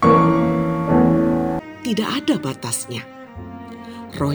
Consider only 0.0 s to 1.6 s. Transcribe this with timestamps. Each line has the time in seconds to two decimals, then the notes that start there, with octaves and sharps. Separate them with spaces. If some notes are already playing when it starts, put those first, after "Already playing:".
0.02 F2 E3 A#3 C#4 C#6
0.87 E2 E3 A3 C#4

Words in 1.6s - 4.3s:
tidak ada batasnya. Roh